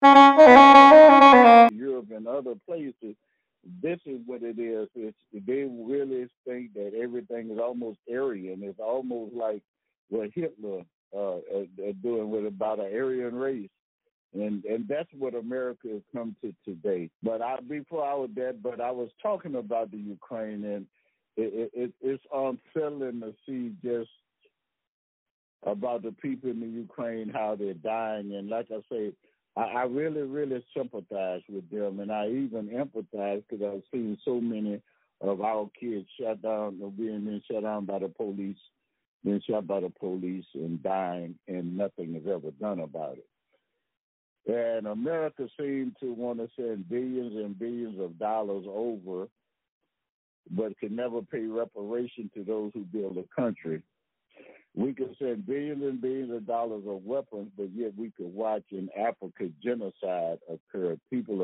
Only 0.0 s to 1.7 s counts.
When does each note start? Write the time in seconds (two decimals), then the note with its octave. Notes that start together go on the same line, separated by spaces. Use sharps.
0.03 C#4
0.15 C#4
0.38 D#4
0.47 B3
0.56 C#4
0.74 C#4
0.91 D#4
1.09 C#4
1.21 C#4
1.33 B3
1.44 A#3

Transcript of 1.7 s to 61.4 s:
Europe and other places, this is what it is. It's they really think that everything is almost Aryan. It's almost like what Hitler uh, uh, doing with about an Aryan race, and and that's what America has come to today. But I before I was dead, but I was talking about the Ukraine, and it, it, it's unsettling to see just about the people in the Ukraine how they're dying, and like I say, I, I really, really sympathize with them, and I even empathize because I've seen so many of our kids shut down being being shut down by the police, being shot by the police and dying, and nothing is ever done about it. And America seems to want to send billions and billions of dollars over, but can never pay reparation to those who build a country. We could send billions and billions of dollars of weapons, but yet we could watch in Africa genocide occur. People